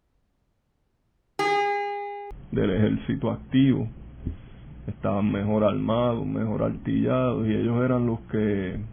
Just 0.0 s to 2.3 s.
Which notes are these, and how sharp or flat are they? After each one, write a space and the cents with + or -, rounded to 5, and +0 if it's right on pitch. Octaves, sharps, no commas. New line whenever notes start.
G#4 -35